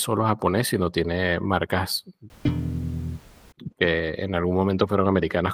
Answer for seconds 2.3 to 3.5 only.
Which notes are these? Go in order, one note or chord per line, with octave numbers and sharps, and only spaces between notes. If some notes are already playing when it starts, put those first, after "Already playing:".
E2 B2 D#3 D4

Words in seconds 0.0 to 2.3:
solo japonés, sino tiene marcas